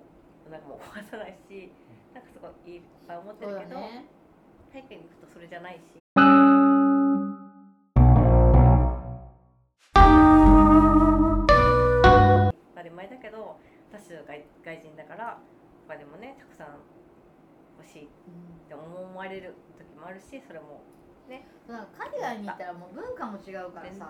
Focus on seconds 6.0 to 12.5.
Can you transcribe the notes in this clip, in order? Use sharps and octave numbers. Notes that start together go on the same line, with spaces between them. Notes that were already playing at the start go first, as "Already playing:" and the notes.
G3 C#4 G#5 D#6 E6 F#6
B1
A#1
B1
F#1 D#2 D#4 G4
F#1 G#3
D#1 B1 B4 D5
G2 G#3 F#4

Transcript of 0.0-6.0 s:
おなんかもう壊さないしなんかすごいいっぱい思ってるけど、だね。海外に行くとそれじゃないし